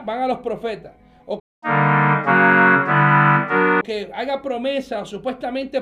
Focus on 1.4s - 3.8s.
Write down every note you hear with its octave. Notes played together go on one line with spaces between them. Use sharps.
D3 G3 A#3 D#4
C#3 F#3 A#3 C#4 F#4
D3 G3 B3 E4
F#3 B3 D4 F#4 A#4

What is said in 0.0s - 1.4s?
Van a los profetas. O